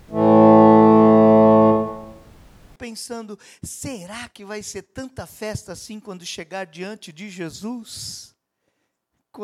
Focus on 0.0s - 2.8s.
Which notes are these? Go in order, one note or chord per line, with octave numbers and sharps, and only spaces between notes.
A2 E3 A3